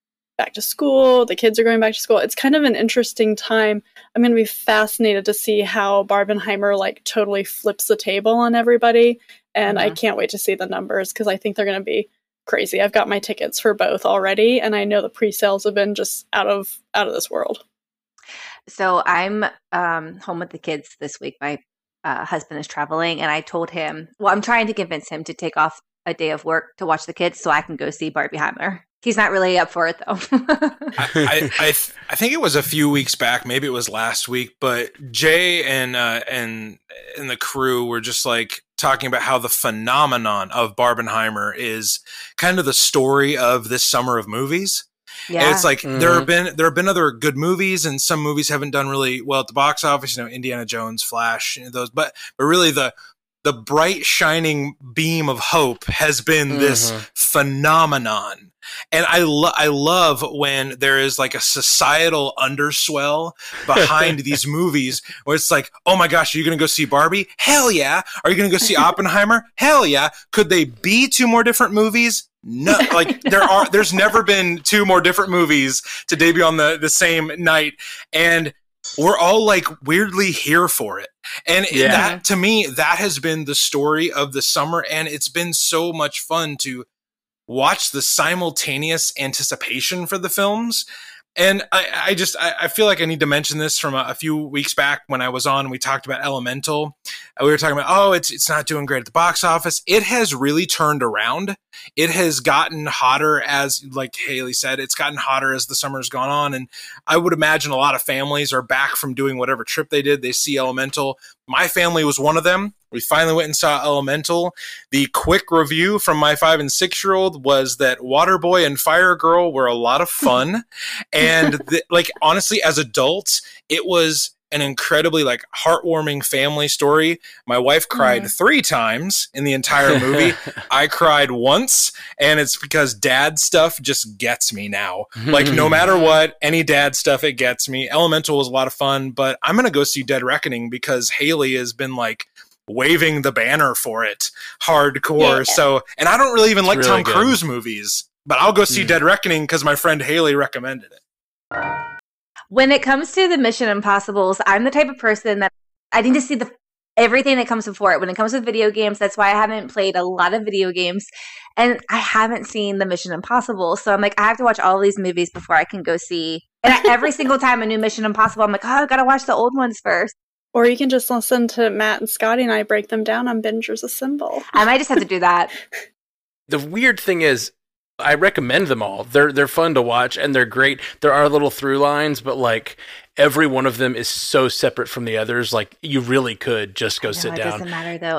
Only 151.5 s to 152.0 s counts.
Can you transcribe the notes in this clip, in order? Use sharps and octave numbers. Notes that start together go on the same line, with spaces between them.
A#5 F6 F#6 A#6 D7